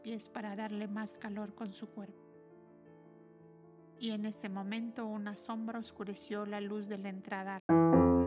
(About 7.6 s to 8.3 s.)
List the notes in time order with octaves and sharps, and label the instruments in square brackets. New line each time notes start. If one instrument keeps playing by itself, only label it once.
[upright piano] E3
F2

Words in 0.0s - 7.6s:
pies para darle más calor con su cuerpo. Y en ese momento una sombra oscureció la luz de la entrada a